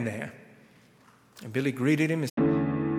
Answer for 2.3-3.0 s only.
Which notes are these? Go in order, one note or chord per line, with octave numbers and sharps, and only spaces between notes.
E2 D3 A3 C#4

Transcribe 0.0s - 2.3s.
there. And Billy greeted him and